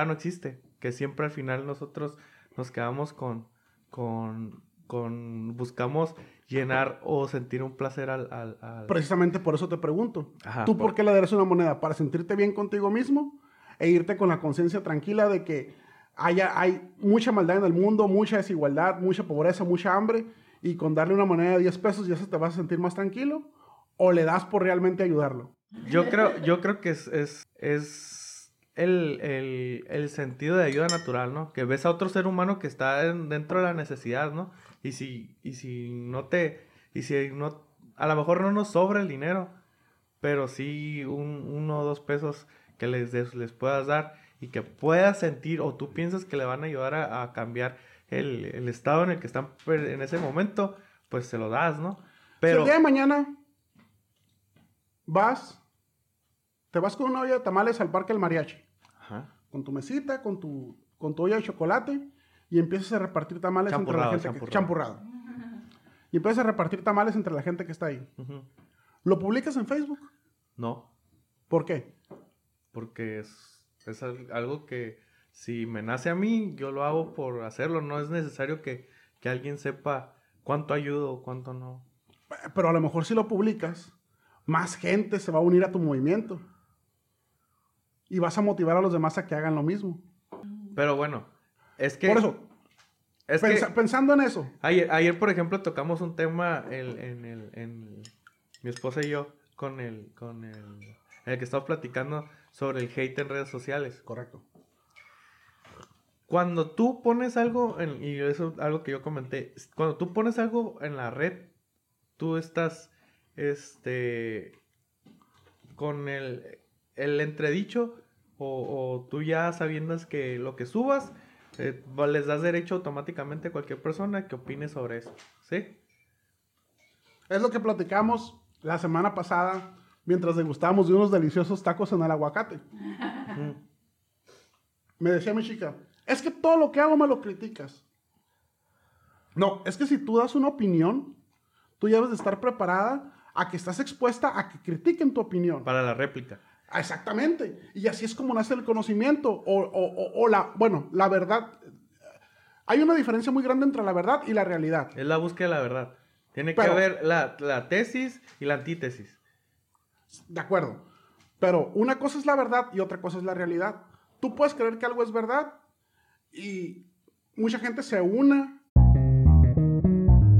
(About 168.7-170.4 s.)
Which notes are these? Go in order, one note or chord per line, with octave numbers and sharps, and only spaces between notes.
B1
C3
D#2
B2
D#3
F#3
B1
G#2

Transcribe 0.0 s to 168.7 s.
no existe. Que siempre al final nosotros nos quedamos con. con. con. buscamos llenar o sentir un placer al. al- al- Precisamente por eso te pregunto. Ajá, ¿Tú por- por qué le darías una moneda? ¿Para sentirte bien contigo mismo e irte con la conciencia tranquila de que hay mucha maldad en el mundo, mucha desigualdad, mucha pobreza, mucha hambre y con darle una moneda de 10 pesos ya se te vas a sentir más tranquilo? ¿O le das por realmente ayudarlo? Yo creo, yo creo que es, es, es el, el- el sentido de ayuda natural, ¿no? Que ves a otro ser humano que está en- dentro de la necesidad, ¿no? Y si, y si no te, y si no, a lo mejor no nos sobra el dinero, pero sí un, uno o dos pesos que les, les puedas dar y que puedas sentir o tú piensas que le van a ayudar a, a cambiar el, el estado en el que están en ese momento, pues se lo das, ¿no? Si Pero... el día de mañana vas, te vas con una olla de tamales al parque del mariachi, Ajá. con tu mesita, con tu, con tu olla de chocolate y empiezas a repartir tamales entre la Champurrado, gente que, champurrado. champurrado. Y empiezas a repartir tamales entre la gente que está ahí. Ujú. ¿Lo publicas en Facebook? No. ¿Por qué? Porque es, es al- algo que si me nace a mí, yo lo hago por hacerlo. No es necesario que, que alguien sepa cuánto ayudo o cuánto no. Pero a lo mejor si lo publicas, más gente se va a unir a tu movimiento. Y vas a motivar a los demás a que hagan lo mismo. Pero bueno, es que... Por eso, es que pensando en eso, ayer, ayer, por ejemplo, tocamos un tema en, en el... en mi esposa y yo con el... con el... en el que estamos platicando sobre el hate en redes sociales. correcto. Cuando tú pones algo, en- y eso es algo que yo comenté, cuando tú pones algo en la red, tú estás, este, con el, el entredicho, o, o tú ya sabiendas que lo que subas, eh, les das derecho automáticamente a cualquier persona que opine sobre eso, ¿sí? Es lo que platicamos la semana pasada mientras degustábamos de unos deliciosos tacos en el aguacate. Me decía mi chica, es que todo lo que hago me lo criticas. No, es que si tú das una opinión, tú ya debes de estar preparada a que estás expuesta a que critiquen tu opinión. Para la réplica. Ah, Exactamente. Y así es como nace el conocimiento. O, o- o- o la, bueno, la verdad. Hay una diferencia muy grande entre la verdad y la realidad. Es la búsqueda de la verdad. Tiene que haber la, la tesis y la antítesis. De acuerdo. Pero una cosa es la verdad y otra cosa es la realidad. Tú puedes creer que algo es verdad y mucha gente se una